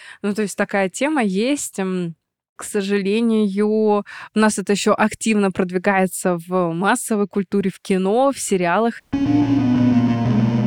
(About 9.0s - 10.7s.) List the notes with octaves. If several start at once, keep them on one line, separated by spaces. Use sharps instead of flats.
C#4
A#2 D4
C#4
B3
A#2 B3
A#3
A#3
B2 G#3
A3
A#3